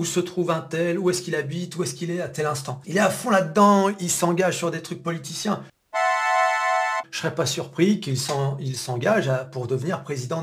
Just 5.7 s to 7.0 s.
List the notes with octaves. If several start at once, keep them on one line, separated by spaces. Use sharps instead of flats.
E5 F#5 A5 C6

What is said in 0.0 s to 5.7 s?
se trouve un tel, où est-ce qu'il habite, où est-ce qu'il est à tel instant. Il est à fond là-dedans, il s'engage sur des trucs politiciens.